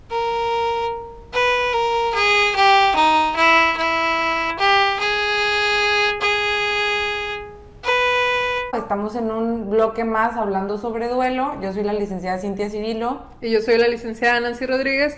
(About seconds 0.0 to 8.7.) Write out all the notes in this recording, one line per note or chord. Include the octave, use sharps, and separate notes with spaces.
A#4
B4
A#4
G#4
G4
D#4
E4
E4
G4
G#4
G#4
B4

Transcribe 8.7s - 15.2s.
Estamos en un bloque más hablando sobre duelo. Yo soy la licenciada Cintia Cirilo. Y yo soy la licenciada Nancy Rodríguez.